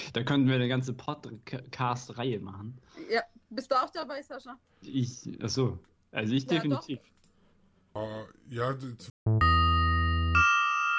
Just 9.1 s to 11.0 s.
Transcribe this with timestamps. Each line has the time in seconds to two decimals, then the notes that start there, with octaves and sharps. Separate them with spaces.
9.26 A2
9.41 E2 D#6 A#6
10.35 D6 F6 E7